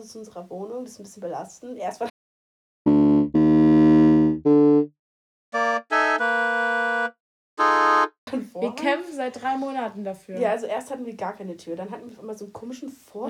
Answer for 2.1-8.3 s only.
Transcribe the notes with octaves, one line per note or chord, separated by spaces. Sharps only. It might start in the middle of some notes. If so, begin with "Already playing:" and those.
D2
D#2
D3
A#3 D5
D#4 A4 E5 G#5
A#3 B4
D#4 F4 G#4 A4